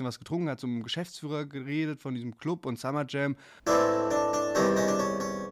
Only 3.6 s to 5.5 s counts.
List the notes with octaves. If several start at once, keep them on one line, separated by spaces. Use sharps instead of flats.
A2 E3 G#3 C4 D4 E4
D4
D4
E2 C3 D#3 G3 C#4 D#4
C#4 D#4
D4
C#4
C#4